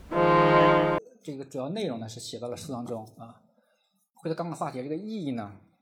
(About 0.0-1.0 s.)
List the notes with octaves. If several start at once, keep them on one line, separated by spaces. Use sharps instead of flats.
D#3 F3 G#3 D#4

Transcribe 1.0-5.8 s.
这个主要内容呢是写到了书当中啊。回到刚刚的话题，这个意义呢，